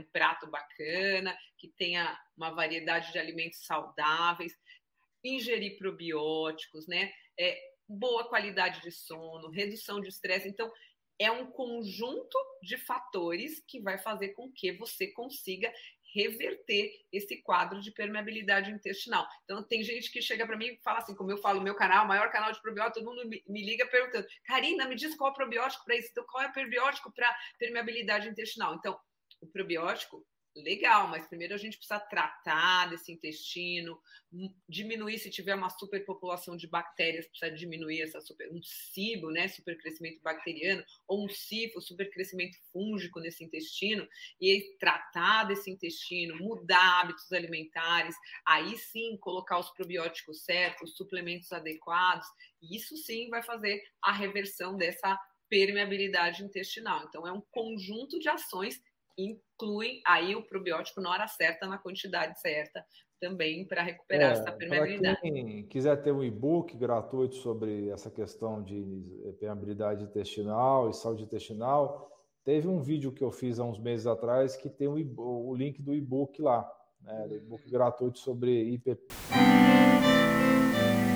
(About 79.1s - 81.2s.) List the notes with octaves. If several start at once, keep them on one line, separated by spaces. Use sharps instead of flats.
C3 G3 B3 D4 G5
C5
C3 E3 A3 C4 D5
C5
A2 G3 B3 D5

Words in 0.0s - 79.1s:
prato bacana, que tenha uma variedade de alimentos saudáveis, ingerir probióticos, né? É, boa qualidade de sono, redução de estresse. Então, é um conjunto de fatores que vai fazer com que você consiga reverter esse quadro de permeabilidade intestinal. Então, tem gente que chega para mim e fala assim, como eu falo, meu canal, maior canal de probiótico, todo mundo me liga perguntando, Karina, me diz qual é o probiótico para isso, então qual é o probiótico para permeabilidade intestinal? Então, o probiótico legal, mas primeiro a gente precisa tratar desse intestino, diminuir se tiver uma superpopulação de bactérias, precisa diminuir essa super, um SIBO, né, supercrescimento bacteriano, ou um SIFO, supercrescimento fúngico nesse intestino, e tratar desse intestino, mudar hábitos alimentares, aí sim colocar os probióticos certos, os suplementos adequados, isso sim vai fazer a reversão dessa permeabilidade intestinal. Então é um conjunto de ações incluem aí o probiótico na hora certa, na quantidade certa, também para recuperar é, essa permeabilidade. Quem quiser ter um e-book gratuito sobre essa questão de permeabilidade intestinal e saúde intestinal, teve um vídeo que eu fiz há uns meses atrás que tem o, o link do e-book lá, né? E-book gratuito sobre